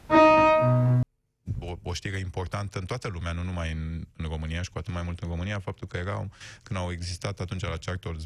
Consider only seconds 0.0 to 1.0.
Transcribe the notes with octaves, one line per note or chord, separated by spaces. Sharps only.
D#4
B2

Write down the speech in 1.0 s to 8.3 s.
o, o știre importantă în toată lumea, nu numai în, în România și cu atât mai mult în România, faptul că erau, când au existat atunci la